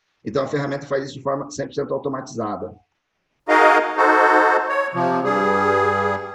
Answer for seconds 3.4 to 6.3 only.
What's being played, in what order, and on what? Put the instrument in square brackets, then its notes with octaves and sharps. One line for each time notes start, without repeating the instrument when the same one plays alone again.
[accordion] D#4 F#4 G#4 A#4 D#5 F5
D#4 F#4 A4 C5
C#5
C3 F3
G2 G3 G#4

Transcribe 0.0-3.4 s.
Então, a ferramenta faz isso de forma 100% automatizada.